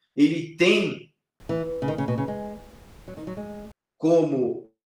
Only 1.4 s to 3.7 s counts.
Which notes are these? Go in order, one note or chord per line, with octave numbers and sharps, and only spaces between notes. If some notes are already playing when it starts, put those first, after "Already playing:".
E3
C#3
D#3
C#3
B2
C#3
G#3
F#3
D#3
F#3
G#3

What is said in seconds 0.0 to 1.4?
ele tem